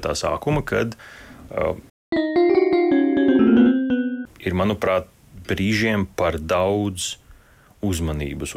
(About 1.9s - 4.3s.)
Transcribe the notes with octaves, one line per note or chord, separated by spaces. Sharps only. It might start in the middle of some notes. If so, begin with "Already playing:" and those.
E4
D#4
F4
G4
F#4
F4
C#4
C#4
C4
A3
A#3
B3
C4
B3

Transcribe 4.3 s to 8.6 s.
ir, manuprāt, brīžiem par daudz uzmanības